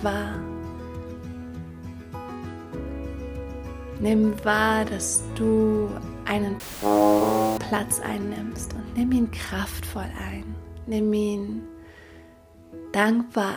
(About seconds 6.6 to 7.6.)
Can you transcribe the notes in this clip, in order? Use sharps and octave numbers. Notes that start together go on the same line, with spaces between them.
G#2
A2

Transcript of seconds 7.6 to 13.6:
Platz einnimmst und nimm ihn kraftvoll ein. Nimm ihn dankbar